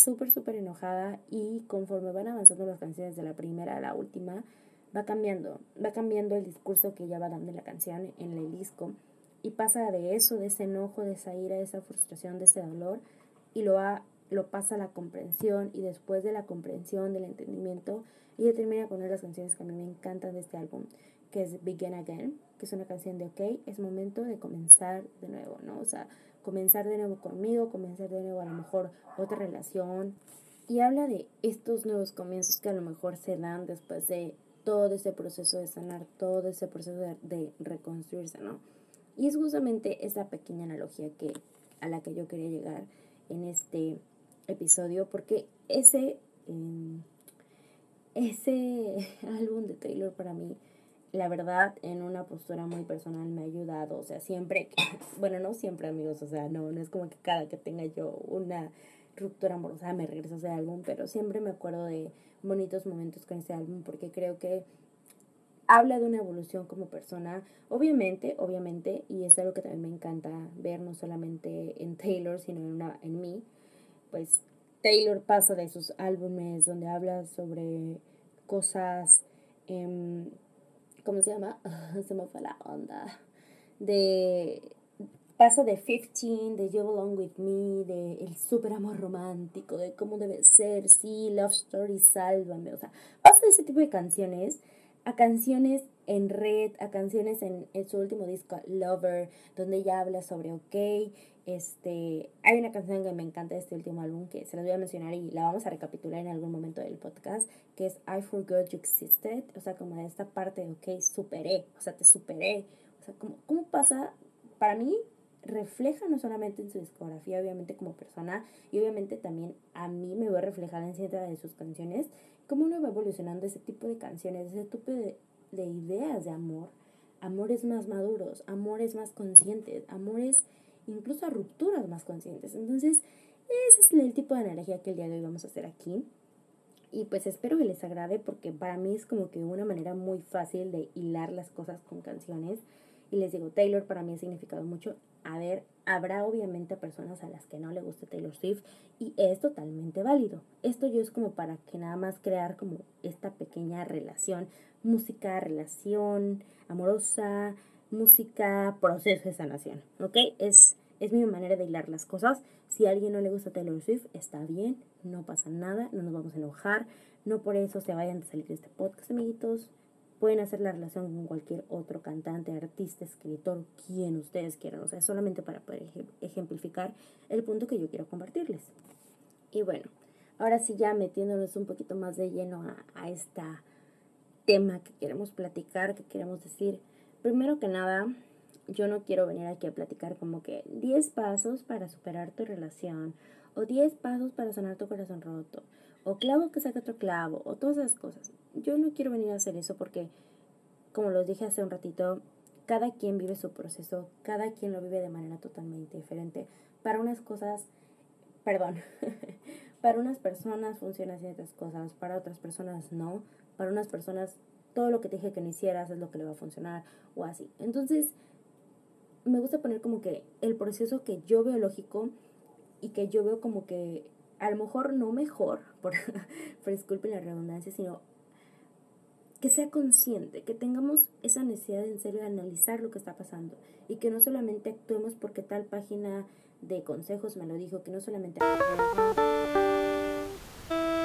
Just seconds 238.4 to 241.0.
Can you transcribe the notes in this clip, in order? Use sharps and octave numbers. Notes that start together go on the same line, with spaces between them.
E4 A#4
C#5
F3
A#4
G3
A4
D4 A4
G4
E4